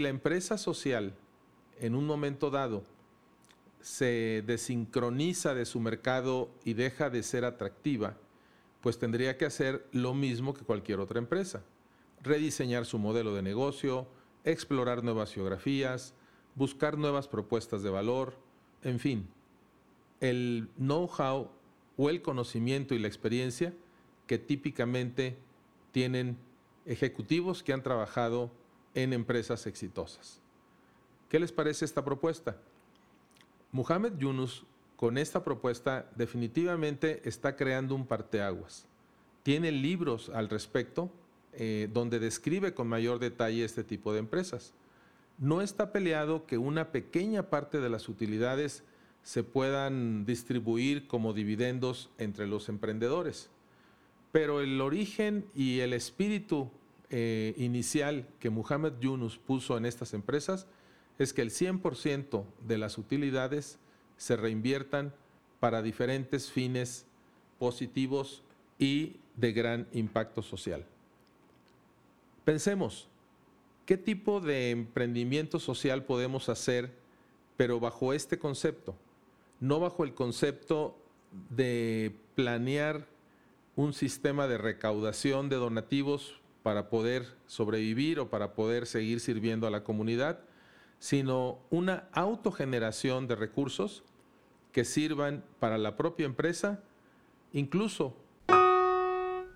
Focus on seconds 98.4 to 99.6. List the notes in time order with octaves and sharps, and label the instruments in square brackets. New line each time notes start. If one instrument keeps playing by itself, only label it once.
[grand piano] F#4 D#6